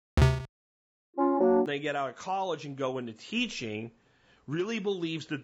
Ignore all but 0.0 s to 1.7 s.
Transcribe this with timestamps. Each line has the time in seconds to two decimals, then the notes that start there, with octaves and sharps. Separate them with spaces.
0.17 D2 C3
1.17 C#4 F4
1.39 F#3 A#3 D4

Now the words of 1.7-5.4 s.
they get out of college and go into teaching really believes that